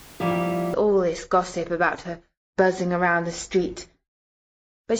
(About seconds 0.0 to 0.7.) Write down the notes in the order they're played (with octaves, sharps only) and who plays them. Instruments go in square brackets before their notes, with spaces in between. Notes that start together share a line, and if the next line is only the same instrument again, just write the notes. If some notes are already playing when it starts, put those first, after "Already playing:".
[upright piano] F3 [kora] G3 A#3 E4